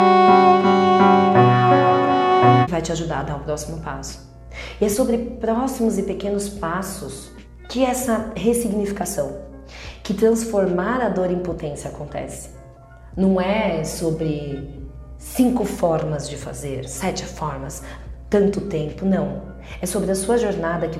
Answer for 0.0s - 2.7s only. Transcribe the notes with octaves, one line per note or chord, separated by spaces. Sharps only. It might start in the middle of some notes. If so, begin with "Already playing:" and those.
Already playing: G3 F#4
G3
G3 F#4
G3
B2 F#4
C#4
C#4 F#4
B2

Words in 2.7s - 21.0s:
vai te ajudar a dar o próximo passo. E é sobre próximos e pequenos passos que essa ressignificação que transformar a dor em potência acontece. Não é sobre cinco formas de fazer, sete formas, tanto tempo, não. É sobre a sua jornada que